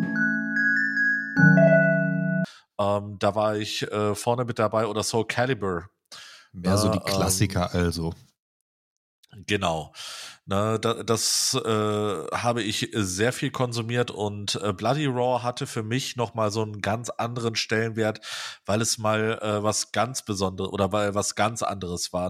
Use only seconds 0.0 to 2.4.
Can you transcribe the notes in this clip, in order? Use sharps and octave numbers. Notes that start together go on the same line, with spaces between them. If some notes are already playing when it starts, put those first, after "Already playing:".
Already playing: E3 A3 C#4 G#6
F#6
G#6
A6
G#6
D#3 F#3 C#4 F#6
E5
E5